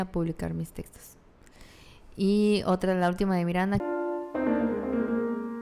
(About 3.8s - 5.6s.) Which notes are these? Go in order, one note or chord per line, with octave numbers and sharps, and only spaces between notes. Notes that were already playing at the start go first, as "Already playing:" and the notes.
Already playing: D4 F4
C4 D#4
A#3 D4
A#3
G#3
C4
A#3
G#3
A#3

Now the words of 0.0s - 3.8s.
a publicar mis textos. Y otra, la última de Miranda.